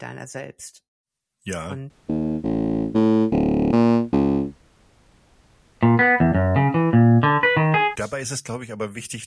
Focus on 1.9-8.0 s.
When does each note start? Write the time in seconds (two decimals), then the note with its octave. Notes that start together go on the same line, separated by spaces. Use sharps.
2.09 D#2
2.44 A1
2.94 A2
3.32 D1
3.73 A#2
4.13 C#2
5.83 A#2
5.99 B3
6.20 E2
6.35 F#2
6.56 C#3
6.74 E3
6.93 A#2
7.23 D3
7.43 B4
7.57 D#3
7.74 G#4